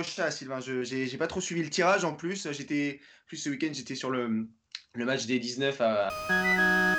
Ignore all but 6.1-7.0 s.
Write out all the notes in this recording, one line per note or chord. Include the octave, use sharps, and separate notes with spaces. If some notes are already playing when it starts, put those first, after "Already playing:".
Already playing: D#5
F#3 G#6
B6
D#4 G#6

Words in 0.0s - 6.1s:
au chat, Sylvain. Je j'ai pas trop suivi le tirage en plus. J'étais plus ce week-end, j'étais sur le le match des 19 à,